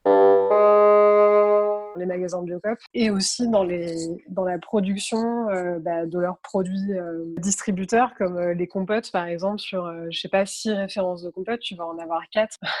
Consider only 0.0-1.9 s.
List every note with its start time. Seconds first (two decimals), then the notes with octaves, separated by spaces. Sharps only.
0.05 G2
0.51 G#3